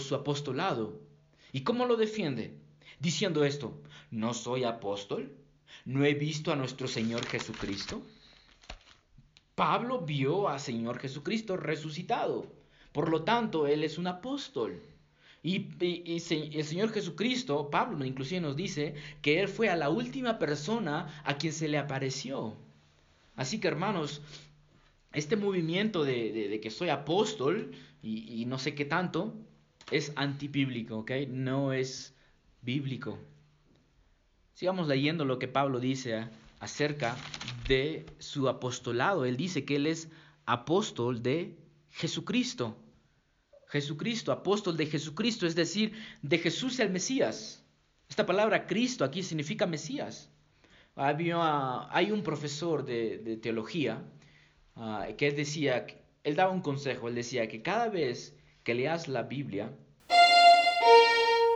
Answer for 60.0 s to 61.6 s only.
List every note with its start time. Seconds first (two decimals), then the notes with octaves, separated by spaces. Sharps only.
60.11 F5
60.83 A#4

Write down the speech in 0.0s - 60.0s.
su apostolado. ¿Y cómo lo defiende? Diciendo esto, ¿no soy apóstol? ¿No he visto a nuestro Señor Jesucristo? Pablo vio a Señor Jesucristo resucitado. Por lo tanto, él es un apóstol. Y, el Señor Jesucristo, Pablo inclusive nos dice que Él fue a la última persona a quien se le apareció. Así que hermanos, este movimiento de, que soy apóstol y, no sé qué tanto, es antibíblico, ¿ok? No es bíblico. Sigamos leyendo lo que Pablo dice acerca de su apostolado. Él dice que Él es apóstol de Jesucristo. Jesucristo, apóstol de Jesucristo, es decir, de Jesús el Mesías. Esta palabra Cristo aquí significa Mesías. Había, hay un profesor de, teología ah, que él decía, él daba un consejo, él decía que cada vez que leas la Biblia